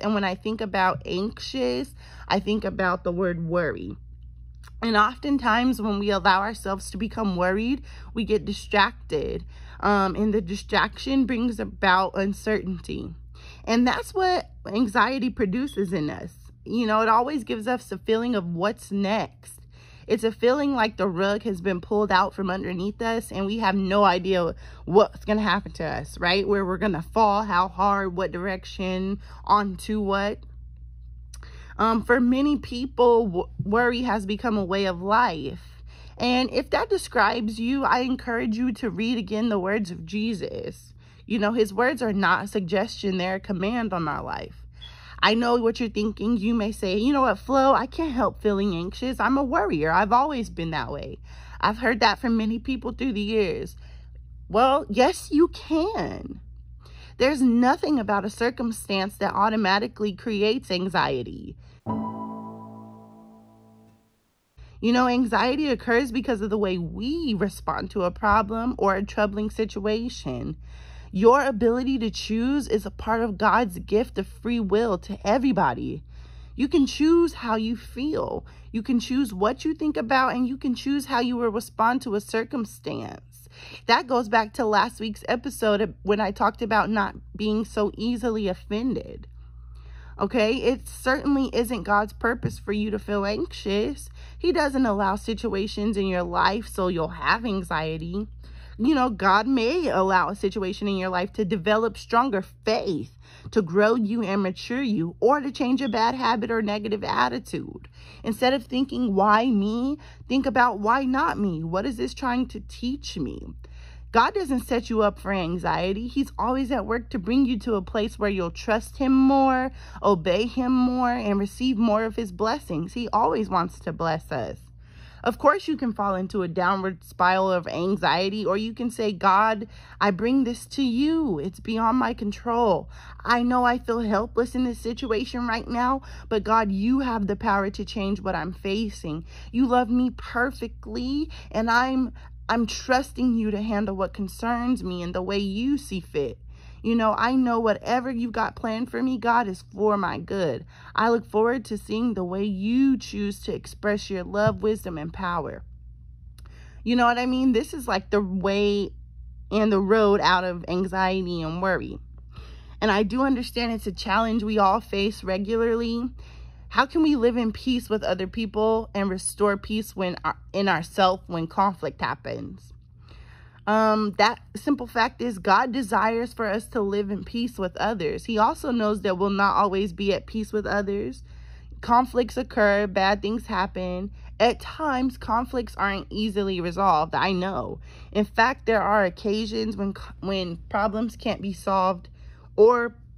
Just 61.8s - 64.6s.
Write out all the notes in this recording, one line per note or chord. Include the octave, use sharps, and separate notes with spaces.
A1 A3 B5